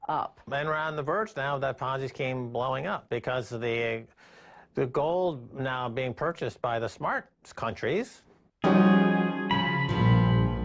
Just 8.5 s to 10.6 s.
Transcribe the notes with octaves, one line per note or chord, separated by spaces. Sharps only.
F3 G3 C#4 D#4 F#4 G#4
C#3 F3 B5
A#1 G2 F3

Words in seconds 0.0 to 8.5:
up. And we're on the verge now of that Ponzi scheme blowing up because the the gold now being purchased by the smart countries,